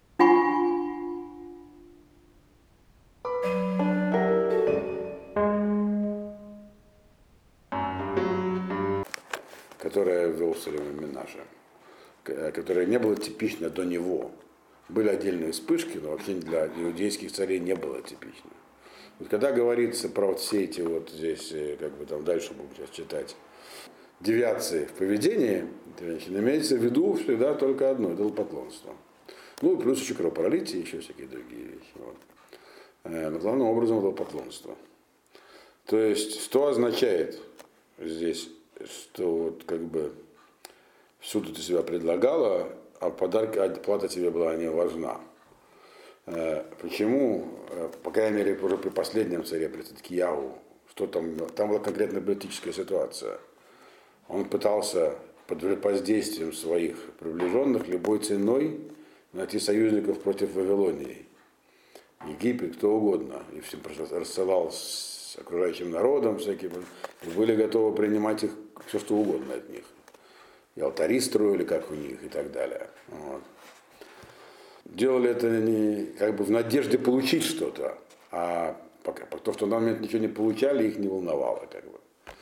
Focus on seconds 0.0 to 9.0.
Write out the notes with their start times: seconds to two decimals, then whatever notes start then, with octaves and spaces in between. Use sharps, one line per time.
0.19 D4 F4 F#5 G#5 B5 C#6
3.25 B4 B5 D6
3.43 F#3 D5 D#7
3.79 D4
4.12 E4 G4 A#4 F#5
4.50 F#4 A4
4.67 F#2 G#3 D5 D#7
5.36 G#3
7.72 F#2
7.99 G2
8.17 F#3
8.70 G2